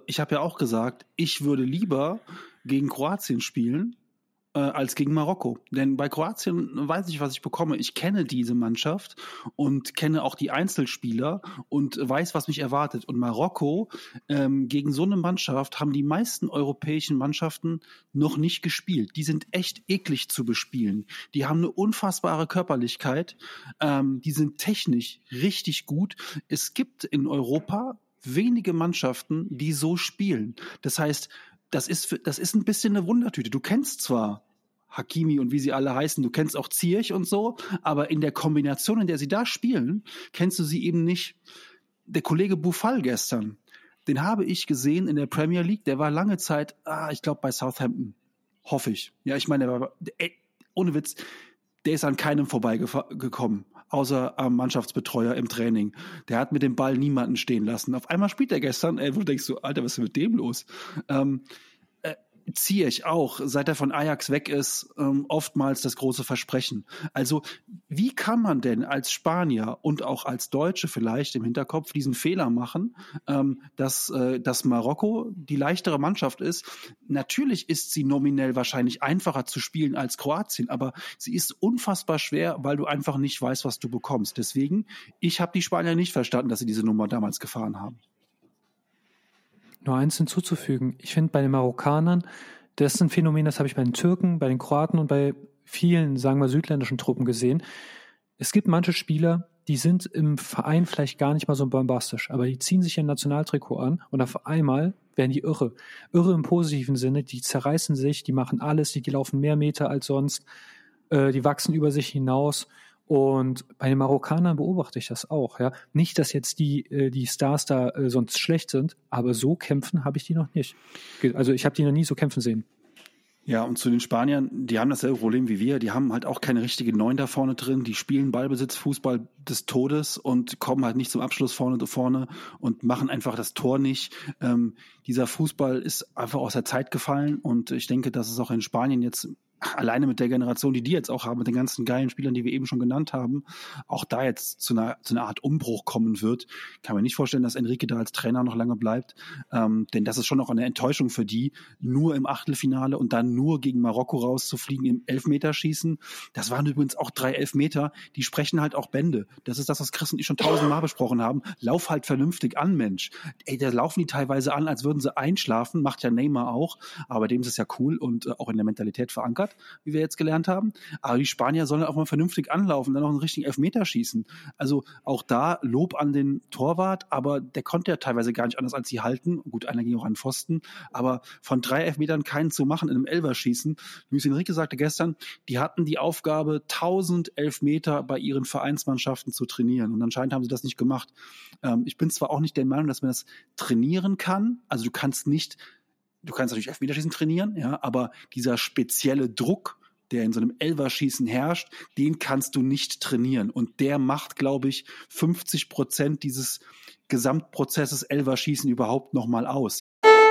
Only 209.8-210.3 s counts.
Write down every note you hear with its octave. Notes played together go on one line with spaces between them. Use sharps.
A4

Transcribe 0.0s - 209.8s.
Ich habe ja auch gesagt, ich würde lieber gegen Kroatien spielen, äh, als gegen Marokko. Denn bei Kroatien weiß ich, was ich bekomme. Ich kenne diese Mannschaft und kenne auch die Einzelspieler und weiß, was mich erwartet. Und Marokko ähm, gegen so eine Mannschaft haben die meisten europäischen Mannschaften noch nicht gespielt. Die sind echt eklig zu bespielen. Die haben eine unfassbare Körperlichkeit. Ähm, die sind technisch richtig gut. Es gibt in Europa wenige Mannschaften, die so spielen. Das heißt, das ist, das ist ein bisschen eine Wundertüte. Du kennst zwar Hakimi und wie sie alle heißen, du kennst auch Zierch und so, aber in der Kombination, in der sie da spielen, kennst du sie eben nicht. Der Kollege Buffal gestern, den habe ich gesehen in der Premier League, der war lange Zeit, ah, ich glaube bei Southampton. Hoffe ich. Ja, ich meine, der war, ey, ohne Witz, der ist an keinem vorbeigekommen, außer am Mannschaftsbetreuer im Training. Der hat mit dem Ball niemanden stehen lassen. Auf einmal spielt er gestern, ey, wo du denkst so, Alter, was ist mit dem los? Ähm, ziehe ich auch, seit er von Ajax weg ist, ähm, oftmals das große Versprechen. Also wie kann man denn als Spanier und auch als Deutsche vielleicht im Hinterkopf diesen Fehler machen, ähm, dass, äh, dass Marokko die leichtere Mannschaft ist? Natürlich ist sie nominell wahrscheinlich einfacher zu spielen als Kroatien, aber sie ist unfassbar schwer, weil du einfach nicht weißt, was du bekommst. Deswegen, ich habe die Spanier nicht verstanden, dass sie diese Nummer damals gefahren haben nur eins hinzuzufügen. Ich finde bei den Marokkanern, das ist ein Phänomen, das habe ich bei den Türken, bei den Kroaten und bei vielen, sagen wir, südländischen Truppen gesehen. Es gibt manche Spieler, die sind im Verein vielleicht gar nicht mal so bombastisch, aber die ziehen sich ein Nationaltrikot an und auf einmal werden die irre. Irre im positiven Sinne, die zerreißen sich, die machen alles, die, die laufen mehr Meter als sonst, äh, die wachsen über sich hinaus und bei den Marokkanern beobachte ich das auch, ja. Nicht, dass jetzt die, äh, die Stars da äh, sonst schlecht sind, aber so kämpfen habe ich die noch nicht. Also ich habe die noch nie so kämpfen sehen. Ja, und zu den Spaniern, die haben dasselbe Problem wie wir. Die haben halt auch keine richtige Neun da vorne drin. Die spielen Ballbesitz, Fußball des Todes und kommen halt nicht zum Abschluss vorne vorne und machen einfach das Tor nicht. Ähm, dieser Fußball ist einfach aus der Zeit gefallen und ich denke, dass es auch in Spanien jetzt alleine mit der Generation, die die jetzt auch haben, mit den ganzen geilen Spielern, die wir eben schon genannt haben, auch da jetzt zu einer, zu einer Art Umbruch kommen wird. Kann mir nicht vorstellen, dass Enrique da als Trainer noch lange bleibt, ähm, denn das ist schon noch eine Enttäuschung für die, nur im Achtelfinale und dann nur gegen Marokko rauszufliegen im Elfmeterschießen. Das waren übrigens auch drei Elfmeter, die sprechen halt auch Bände. Das ist das, was Chris und ich schon tausendmal besprochen haben. Lauf halt vernünftig an, Mensch. Ey, da laufen die teilweise an, als würden sie einschlafen, macht ja Neymar auch, aber dem ist es ja cool und äh, auch in der Mentalität verankert hat, wie wir jetzt gelernt haben. Aber die Spanier sollen auch mal vernünftig anlaufen, dann auch einen richtigen Elfmeter schießen. Also auch da Lob an den Torwart, aber der konnte ja teilweise gar nicht anders als sie halten. Gut, einer ging auch an Pfosten, aber von drei Elfmetern keinen zu machen in einem Elverschießen. Luis Enrique sagte gestern, die hatten die Aufgabe, 1000 Elfmeter bei ihren Vereinsmannschaften zu trainieren. Und anscheinend haben sie das nicht gemacht. Ähm, ich bin zwar auch nicht der Meinung, dass man das trainieren kann. Also du kannst nicht du kannst natürlich Elfmeterschießen trainieren, ja, aber dieser spezielle Druck, der in so einem Elverschießen herrscht, den kannst du nicht trainieren. Und der macht, glaube ich, 50 Prozent dieses Gesamtprozesses Elverschießen überhaupt nochmal aus.